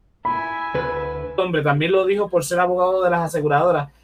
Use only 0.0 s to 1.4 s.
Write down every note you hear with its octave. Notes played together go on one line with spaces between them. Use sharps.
E4 G#5 B5
D2 B4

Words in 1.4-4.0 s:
hombre, también lo dijo por ser abogado de las aseguradoras.